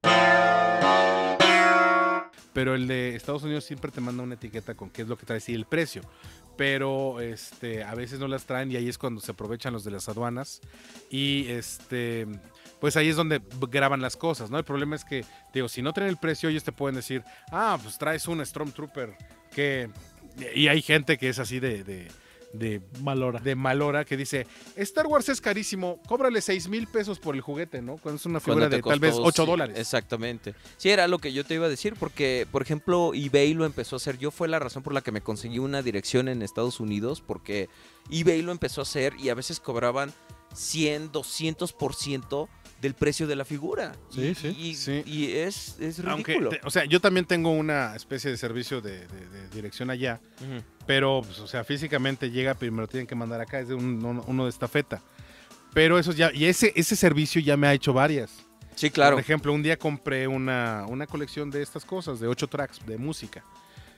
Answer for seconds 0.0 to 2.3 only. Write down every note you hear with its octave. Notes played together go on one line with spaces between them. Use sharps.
A2 F3
F#2
F#3 E4 F4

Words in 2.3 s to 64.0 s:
pero el de Estados Unidos siempre te manda una etiqueta con qué es lo que trae y el precio. Pero este, a veces no las traen y ahí es cuando se aprovechan los de las aduanas. Y este, pues ahí es donde graban las cosas, ¿no? El problema es que, digo, si no traen el precio, ellos te pueden decir, ah, pues traes un Stormtrooper que. Y hay gente que es así de, de, de Malora. de Malora que dice, Star Wars es carísimo, cóbrale 6 mil pesos por el juguete, ¿no? Cuando es una figura de tal vez costó, 8 sí, dólares. Exactamente. Sí, era lo que yo te iba a decir, porque, por ejemplo, eBay lo empezó a hacer. Yo fue la razón por la que me conseguí una dirección en Estados Unidos, porque eBay lo empezó a hacer y a veces cobraban 100, 200% del precio de la figura. Sí, y, sí. Y, Sí. y es, es ridículo. o sea, yo también tengo una especie de servicio de, de- de dirección allá, pero, pues, o sea, físicamente llega, pero me lo tienen que mandar acá, es de un- uno, uno de estafeta. Pero eso ya, y ese, ese servicio ya me ha hecho varias. Sí, claro. Por ejemplo, un día compré una, una colección de estas cosas, de 8 tracks de música.